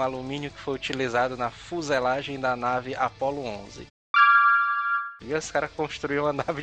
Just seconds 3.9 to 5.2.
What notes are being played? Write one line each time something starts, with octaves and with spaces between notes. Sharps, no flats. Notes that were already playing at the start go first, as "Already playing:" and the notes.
D6 F6 G#6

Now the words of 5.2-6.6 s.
E os caras construíram uma nave